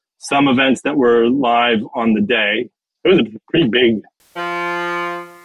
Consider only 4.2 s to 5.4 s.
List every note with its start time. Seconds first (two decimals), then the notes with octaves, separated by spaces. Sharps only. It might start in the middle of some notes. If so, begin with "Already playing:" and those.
4.37 F3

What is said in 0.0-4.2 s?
some events that were live on the day. It was a pretty big,